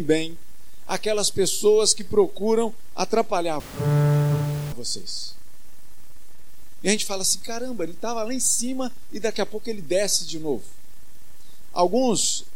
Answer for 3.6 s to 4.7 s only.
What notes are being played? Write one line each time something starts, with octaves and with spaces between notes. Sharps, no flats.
D3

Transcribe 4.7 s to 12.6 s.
vocês. E a gente fala assim: caramba, ele estava lá em cima e daqui a pouco ele desce de novo. Alguns